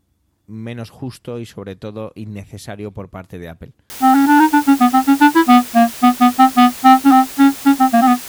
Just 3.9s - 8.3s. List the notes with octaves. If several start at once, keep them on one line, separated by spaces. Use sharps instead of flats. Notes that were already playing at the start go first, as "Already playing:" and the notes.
C4
C#4
D4
D#4
D4
C#4
B3
C4
C#4
D4
E4
B3
A#3
B3
B3
C4
B3
C4
C#4
C4
C#4
C#4
C4
A#3
C4
B3